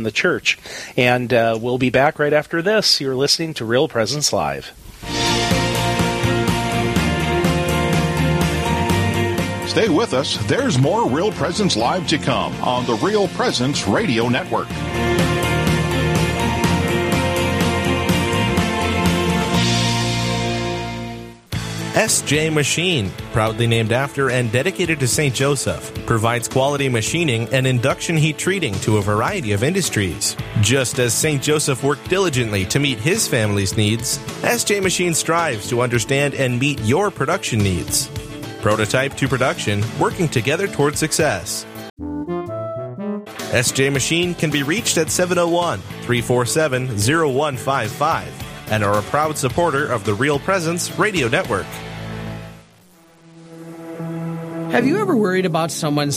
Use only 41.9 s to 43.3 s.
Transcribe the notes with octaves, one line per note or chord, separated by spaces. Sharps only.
E2 D4
F3 F4
A2 E5
B2
G3 G#3